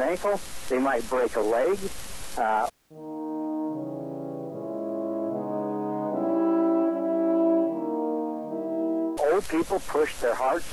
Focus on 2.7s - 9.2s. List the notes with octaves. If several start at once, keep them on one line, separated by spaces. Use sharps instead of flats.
D#3 A#3 D#4
C#3 E3 G3 C#4
A#2 G#3 C#4 E4
C#3 G#3 B3 D#4
G3 C#4 E4
G3 C#4 E4
D#3 A#3 D#4
G3 A#3 E4